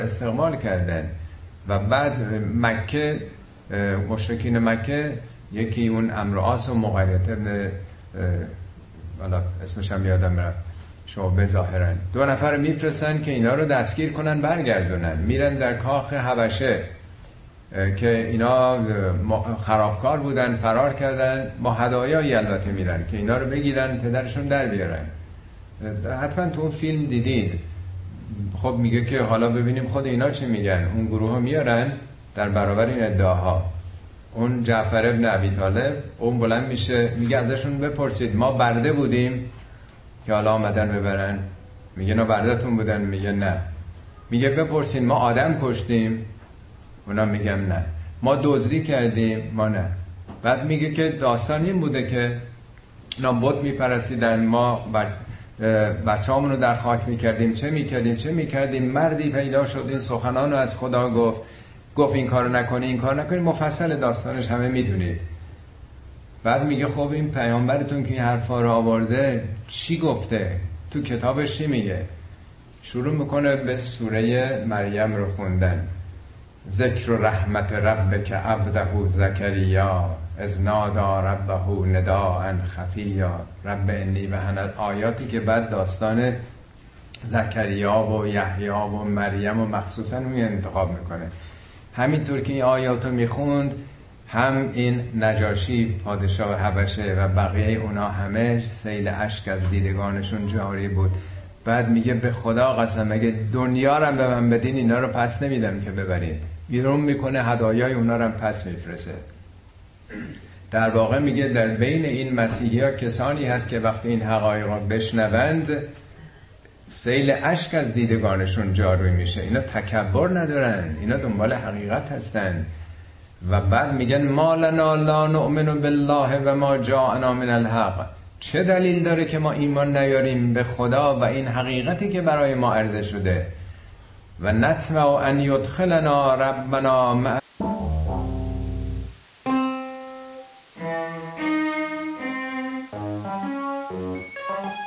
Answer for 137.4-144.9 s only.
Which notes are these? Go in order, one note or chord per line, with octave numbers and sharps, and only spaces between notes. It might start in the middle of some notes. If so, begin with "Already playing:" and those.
G3 A3
D#2
A#1 F#2 C3
C4
E3
D#4
C4
G#2
G3
C#4
F#2
C#7
C#5
G3
G#5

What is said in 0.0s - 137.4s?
استقبال کردن. و بعد مکه مشرکین مکه یکی اون امرآس و مقایت ابن اسمش هم یادم رفت. شعبه ظاهرن. دو نفر میفرستن که اینا رو دستگیر کنن برگردونن. میرن در کاخ حبشه که اینا خرابکار بودن فرار کردن. با هدایایی البته میرن که اینا رو بگیرن پدرشون در بیارن. حتما تو اون فیلم دیدید. خب میگه که حالا ببینیم خود اینا چه میگن. اون گروه ها میارن در برابر این ادعاها. اون جعفر ابن عبی طالب اون بلند میشه میگه ازشون بپرسید. ما برده بودیم که حالا آمدن ببرن. میگه نه بردهتون بودن؟ میگه نه. میگه بپرسید ما آدم کشتیم؟ اونا میگم نه. ما دزدی کردیم؟ ما نه. بعد میگه که داستان این بوده که اینا بت میپرستیدن. ما بچه رو در خاک می‌کردیم. چه می‌کردیم؟ چه می‌کردیم؟ مردی پیدا شد. این سخنان رو از خدا گفت. گفت این کارو نکنی این کار نکنی. مفصل داستانش همه می‌دونید. بعد میگه خب این پیامبرتون که این حرفا رو آورده چی گفته؟ تو کتابش چی میگه؟ شروع می‌کنه به سوره مریم رو خوندن. ذکر و رحمت رب که عبده زکریا. از نادا ربه نداء خفیا. رب انی و آیاتی که بعد داستان زکریا و یحیی و مریم و مخصوصا می انتخاب می‌کنه. همینطور که این آیاتو می‌خوند هم این نجاشی پادشاه حبشه و بقیه اونا همه سیل اشک از دیدگانشون جاری بود. بعد میگه به خدا قسم اگه دنیا رو به من بدین اینا رو پس نمیدم که ببرین. بیرون می‌کنه هدایای اونا رو پس میفرسه در واقع میگه در بین این مسیحی ها کسانی هست که وقتی این حقایق رو بشنوند سیل اشک از دیدگانشون جاری میشه. اینا تکبر ندارن اینا دنبال حقیقت هستن. و بعد میگن ما لنا لا نؤمن بالله و ما جاءنا من الحق. چه دلیل داره که ما ایمان نیاریم به خدا و این حقیقتی که برای ما عرضه شده؟ و نطمع ان یدخلنا ربنا مع